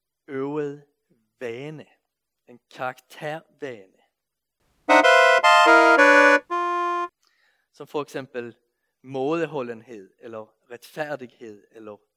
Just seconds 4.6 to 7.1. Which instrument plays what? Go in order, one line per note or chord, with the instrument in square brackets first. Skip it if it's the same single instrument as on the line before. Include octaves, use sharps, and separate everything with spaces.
[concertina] D4 D#4 C5 E5 F#5 D#6
B4 C5 E5 F5 C6
D#5 F5 A5 C6
E4 A#4 D#5 F5
D4 B4 C#5 D5
F4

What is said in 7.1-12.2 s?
som for eksempel mådeholdenhed eller retfærdighed eller